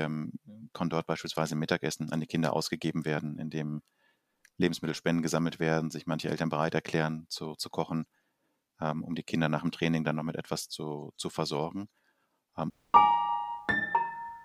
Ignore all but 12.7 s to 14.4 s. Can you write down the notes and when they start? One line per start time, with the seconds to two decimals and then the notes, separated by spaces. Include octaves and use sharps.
12.94 G#5 A#5 D6
13.69 A6
13.95 A#5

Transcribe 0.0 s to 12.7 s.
ähm, kann dort beispielsweise Mittagessen an die Kinder ausgegeben werden, indem Lebensmittelspenden gesammelt werden, sich manche Eltern bereit erklären zu, zu kochen, ähm, um die Kinder nach dem Training dann noch mit etwas zu, zu versorgen. Ähm,